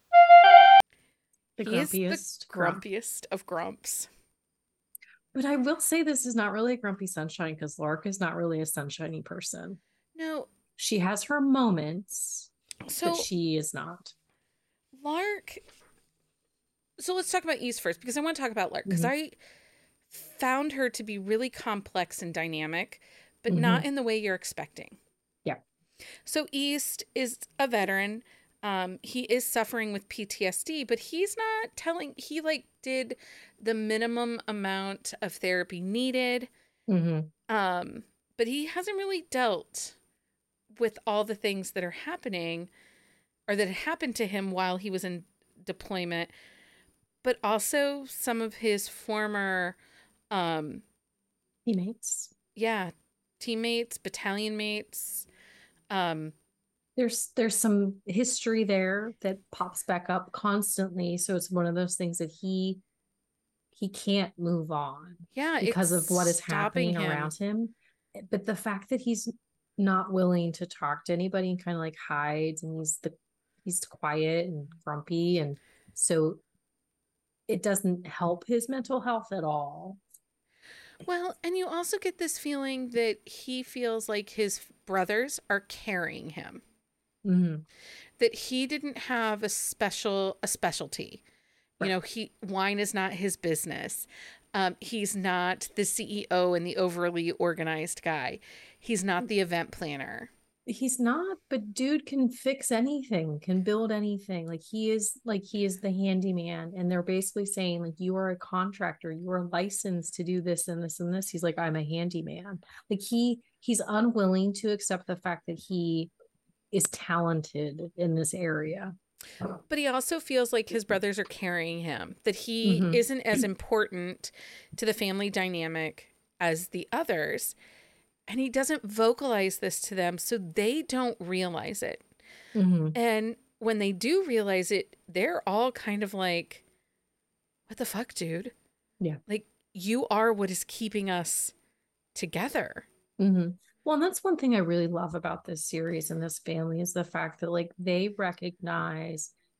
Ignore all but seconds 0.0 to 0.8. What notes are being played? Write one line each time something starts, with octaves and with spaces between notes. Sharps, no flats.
F5
F5
G5
F5
G5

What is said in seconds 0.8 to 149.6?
The he is the grumpiest grump. grumpiest of grumps. But I will say this is not really a grumpy sunshine because Lark is not really a sunshiny person. No, She has her moments, so but she is not. Lark. So let's talk about East first because I want to talk about Lark because Mhm. I found her to be really complex and dynamic, but Mhm. not in the way you're expecting. Yeah. So East is a veteran. Um, he is suffering with PTSD, but he's not telling. He like did the minimum amount of therapy needed. Mhm. Um, but he hasn't really dealt with all the things that are happening or that happened to him while he was in deployment, but also some of his former, um, Teammates. yeah, teammates, battalion mates. Um, There's there's some history there that pops back up constantly. So it's one of those things that he he can't move on. yeah, because of what is happening him. around him. But the fact that he's not willing to talk to anybody and kind of like hides and he's the he's quiet and grumpy and so it doesn't help his mental health at all. Well, and you also get this feeling that he feels like his brothers are carrying him. Mhm. that he didn't have a special a specialty. You know, he wine is not his business. Um, he's not the CEO and the overly organized guy. He's not the event planner. He's not, but dude can fix anything, can build anything. Like he is like he is the handyman. And they're basically saying, like, you are a contractor, you are licensed to do this and this and this. He's like, I'm a handyman. Like he he's unwilling to accept the fact that he is talented in this area. But he also feels like his brothers are carrying him, that he Mhm. isn't as important to the family dynamic as the others. And he doesn't vocalize this to them, so they don't realize it. Mhm. And when they do realize it, they're all kind of like, what the fuck, dude? Yeah. Like, you are what is keeping us together. Mhm. Well, and that's one thing I really love about this series and this family is the fact that like they recognize